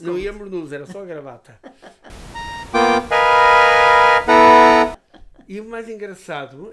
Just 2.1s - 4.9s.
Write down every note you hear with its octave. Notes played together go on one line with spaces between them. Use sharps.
A#5
A#3 B3 F4 G5 D6
A#4 B4 D#5 F5 G#5 B5
B3 E4 A4 B4 F#5 A#5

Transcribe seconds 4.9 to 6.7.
e o mais engraçado